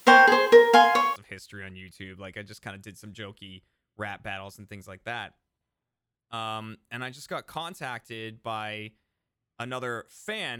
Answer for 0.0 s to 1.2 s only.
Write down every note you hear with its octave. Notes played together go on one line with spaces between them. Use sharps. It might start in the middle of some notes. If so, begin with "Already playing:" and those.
A#4 C5 C#5 G5
G#4 C5
A#4
F5 G#5 C6
C#5